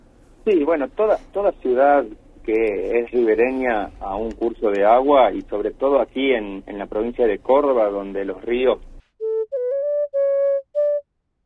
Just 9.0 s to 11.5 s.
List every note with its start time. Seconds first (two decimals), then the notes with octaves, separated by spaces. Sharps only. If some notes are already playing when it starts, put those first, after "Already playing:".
9.21 A4
9.52 C#5
9.57 B4
9.71 C#5
9.82 D5
10.13 C#5
10.75 D5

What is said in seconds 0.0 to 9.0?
Sí, bueno, toda, toda ciudad que es ribereña a un curso de agua y sobre todo aquí en, en la provincia de Córdoba, donde los ríos